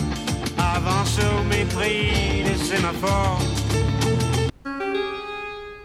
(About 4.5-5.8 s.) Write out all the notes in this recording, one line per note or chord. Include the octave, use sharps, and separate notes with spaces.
C#4
G4
G#4